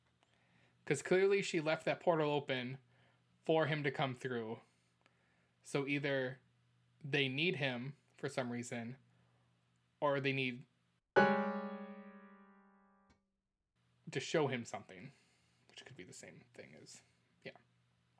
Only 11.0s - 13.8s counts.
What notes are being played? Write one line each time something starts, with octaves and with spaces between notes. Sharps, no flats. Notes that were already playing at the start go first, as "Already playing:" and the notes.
G3 G#3 G4 C#5 G#5 F#6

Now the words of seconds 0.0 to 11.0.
Because clearly she left that portal open for him to come through. So either they need him for some reason, or they need